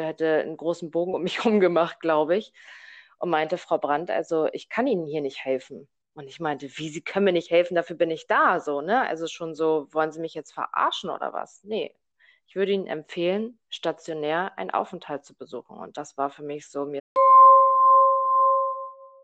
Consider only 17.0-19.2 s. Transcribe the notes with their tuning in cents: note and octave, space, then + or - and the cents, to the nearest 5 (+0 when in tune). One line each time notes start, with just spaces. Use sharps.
C#5 -40 C6 +0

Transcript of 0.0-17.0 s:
hätte einen großen Bogen um mich herum gemacht, glaube ich. Und meinte, Frau Brandt, also ich kann Ihnen hier nicht helfen. Und ich meinte, wie, Sie können mir nicht helfen, dafür bin ich da, so, ne? Also schon so, wollen Sie mich jetzt verarschen oder was? Nee, ich würde Ihnen empfehlen, stationär einen Aufenthalt zu besuchen. Und das war für mich so, mir